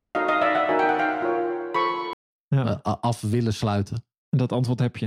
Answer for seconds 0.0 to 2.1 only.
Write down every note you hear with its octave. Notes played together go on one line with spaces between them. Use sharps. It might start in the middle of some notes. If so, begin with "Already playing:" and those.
D#4 F#4 A4 C#5 D#5 F5
D#5 F5
D5 E5
E5 F#5
D#4 F#4 A#4 C#5 G#5
G5
F#5
F5 G5
F4 A#4 C#5
F4 A4 C5 B5 C#6